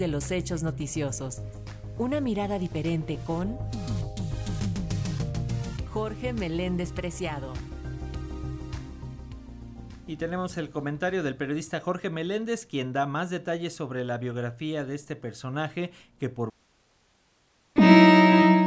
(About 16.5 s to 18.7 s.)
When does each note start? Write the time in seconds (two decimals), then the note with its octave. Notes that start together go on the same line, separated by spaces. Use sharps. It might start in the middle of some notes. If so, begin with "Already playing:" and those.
17.78 F#3 D#4 E4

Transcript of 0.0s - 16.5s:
de los hechos noticiosos. Una mirada diferente con... Jorge Meléndez Preciado. Y tenemos el comentario del periodista Jorge Meléndez, quien da más detalles sobre la biografía de este personaje que por